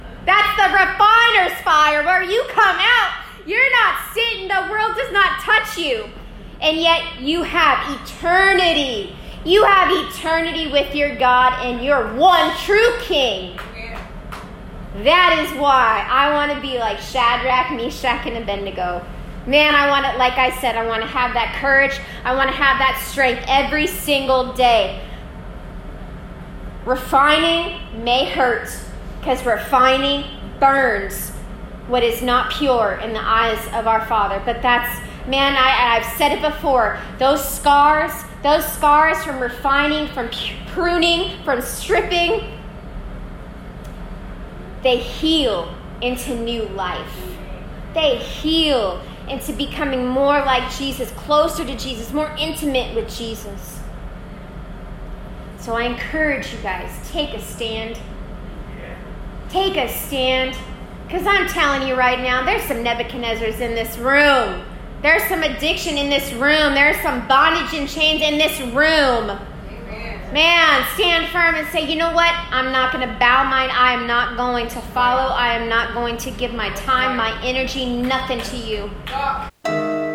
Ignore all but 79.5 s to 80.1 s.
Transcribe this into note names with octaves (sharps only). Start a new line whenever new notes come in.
D#3 G#3 D#4 E5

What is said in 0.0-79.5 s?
That's the refiner's fire where you come out, you're not sitting, the world does not touch you. And yet you have eternity. You have eternity with your God and your one true King. That is why I want to be like Shadrach, Meshach, and Abednego. Man, I want to, like I said, I want to have that courage. I want to have that strength every single day. Refining may hurt because refining burns what is not pure in the eyes of our Father. But that's, man, I, I've said it before. Those scars, those scars from refining, from pruning, from stripping, they heal into new life. They heal into becoming more like Jesus, closer to Jesus, more intimate with Jesus. So I encourage you guys take a stand. Take a stand. Because I'm telling you right now, there's some Nebuchadnezzars in this room. There's some addiction in this room. There's some bondage and chains in this room. Man, stand firm and say, you know what? I'm not going to bow mine. I am not going to follow. I am not going to give my time, my energy, nothing to you.